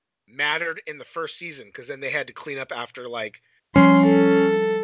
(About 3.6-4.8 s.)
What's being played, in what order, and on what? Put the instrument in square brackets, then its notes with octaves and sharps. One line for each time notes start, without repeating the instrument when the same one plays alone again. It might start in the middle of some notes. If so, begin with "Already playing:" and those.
[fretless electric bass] F3 G3 [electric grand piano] C#4 C7 [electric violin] C6
[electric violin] A4